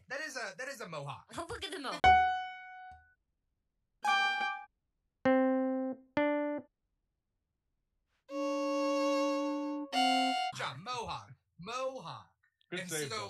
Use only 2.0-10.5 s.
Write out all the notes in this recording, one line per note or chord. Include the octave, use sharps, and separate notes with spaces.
F#5
G5 G#5 D6
C4
D4
D4 C#5
C4 F5 F#5